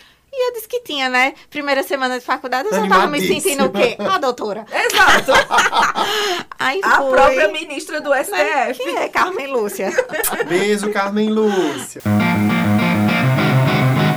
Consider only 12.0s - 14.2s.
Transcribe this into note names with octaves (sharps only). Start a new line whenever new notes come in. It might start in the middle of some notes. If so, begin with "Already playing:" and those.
G#2
F3 A#3
G#2
F3 A#3
G#2
F3 A#3
G#2
F3 A#3
C3
D#3 G#3 C#4 F#4
C3
D#3 G#3 C#4 F#4
C3
D#3 G#3 C#4 F#4